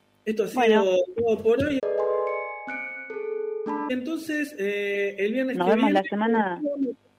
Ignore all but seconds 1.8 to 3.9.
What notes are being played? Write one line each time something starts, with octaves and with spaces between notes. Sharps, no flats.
G#4 A4 B4 D5 D#5
D#5 G#5 C6
G#5 C#7
C4 F#6 C#7 D7
G#4 A4
A3 D4 A5 B5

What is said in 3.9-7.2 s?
Entonces, eh, el viernes Nos que vemos viene, la semana.